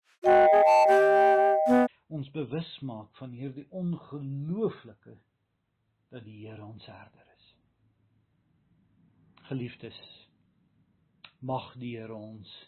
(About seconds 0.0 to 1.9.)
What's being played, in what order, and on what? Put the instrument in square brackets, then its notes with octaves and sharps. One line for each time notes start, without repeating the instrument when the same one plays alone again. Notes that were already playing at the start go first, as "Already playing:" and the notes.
[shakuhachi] F#4 [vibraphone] D#5 G5
[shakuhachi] G#4
A5
G4
B3